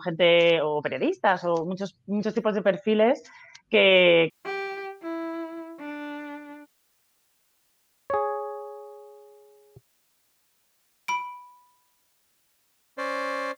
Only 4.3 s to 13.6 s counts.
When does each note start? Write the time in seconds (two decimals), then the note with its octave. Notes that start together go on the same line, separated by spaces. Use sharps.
4.45 G4
5.02 E4
5.79 D4
8.10 G#4 C#5
11.08 B5 D7
12.98 C#4 C5 D5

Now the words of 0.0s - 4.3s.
gente, o periodistas o muchos, muchos tipos de perfiles que,